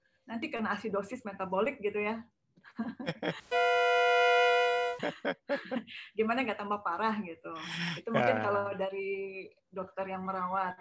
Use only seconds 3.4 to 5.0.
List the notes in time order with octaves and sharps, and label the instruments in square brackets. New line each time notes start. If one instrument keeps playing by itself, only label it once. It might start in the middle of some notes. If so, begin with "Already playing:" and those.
[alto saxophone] B4 [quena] F5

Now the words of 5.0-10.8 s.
Gimana nggak tambah parah gitu. Itu mungkin uh. kalau dari dokter yang merawat.